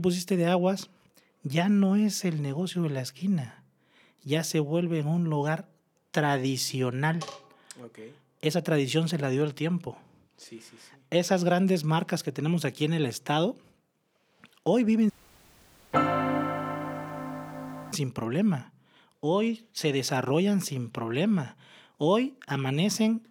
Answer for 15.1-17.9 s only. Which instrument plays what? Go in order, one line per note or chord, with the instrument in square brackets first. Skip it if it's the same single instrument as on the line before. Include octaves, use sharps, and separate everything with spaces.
[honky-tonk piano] G#1 C4 D4 F5 E6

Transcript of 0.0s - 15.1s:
pusiste de aguas ya no es el negocio de la esquina, ya se vuelve en un lugar tradicional. Esa tradición se la dio el tiempo. Sí, sí, sí. Esas grandes marcas que tenemos aquí en el estado, hoy viven